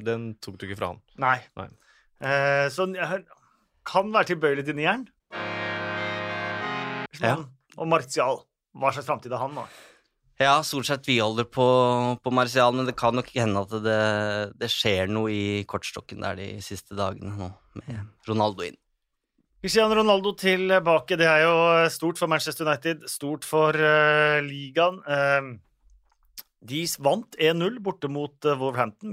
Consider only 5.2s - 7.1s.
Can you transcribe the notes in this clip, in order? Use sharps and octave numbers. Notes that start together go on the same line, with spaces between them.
G#2 F3 A#3 D#4 A#4 C#5
C5 D#5
C#5 F5
C3 F3 G#3 D#5 F#5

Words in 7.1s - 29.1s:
Ja. Og Martial. Hva slags framtid har han, da? Ja, Solskjær tviholder på, på Martial, men det kan nok hende at det, det skjer noe i kortstokken der de siste dagene nå, med Ronaldo inn. Cristiano Ronaldo tilbake. Det er jo stort for Manchester United, stort for uh, ligaen. Uh, de vant 1-0 borte mot uh, Wolverhampton.